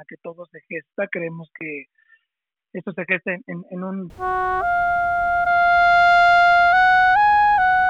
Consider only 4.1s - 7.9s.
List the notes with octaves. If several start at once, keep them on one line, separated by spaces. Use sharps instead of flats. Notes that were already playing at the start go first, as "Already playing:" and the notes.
F#4
F5
F5
F#5
G#5
F#5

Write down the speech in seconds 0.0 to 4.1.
que todo se gesta, creemos que esto se gesta en, un